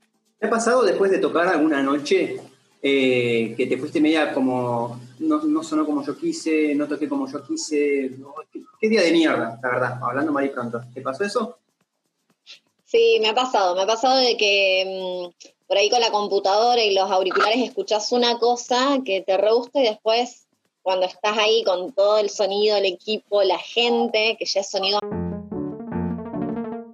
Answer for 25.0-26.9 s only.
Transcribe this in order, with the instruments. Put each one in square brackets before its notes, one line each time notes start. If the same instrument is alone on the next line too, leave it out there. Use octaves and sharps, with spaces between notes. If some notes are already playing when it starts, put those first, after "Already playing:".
[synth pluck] G#3
[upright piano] F2 [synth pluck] A3
[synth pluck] G#3
[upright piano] F#3 [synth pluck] A3
[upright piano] D3
[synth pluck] A3
A#3
A3
[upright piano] F2 [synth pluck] A#3
[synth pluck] A3
A#3
A3
A#3
[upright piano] D3 F#3 [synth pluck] A3
[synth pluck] A#3
A3
A#3
A3
A#3